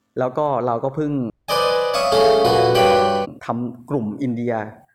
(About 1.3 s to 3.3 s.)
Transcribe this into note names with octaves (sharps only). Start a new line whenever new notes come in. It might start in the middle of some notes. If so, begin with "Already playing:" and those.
B4 C5 D5 D#5 G#5
C#5 E5 F5 C#6 D#6
A3 C#4 G#4 F5
A#2 F#4 B4
G2 G4 B4 C#5 G5 B5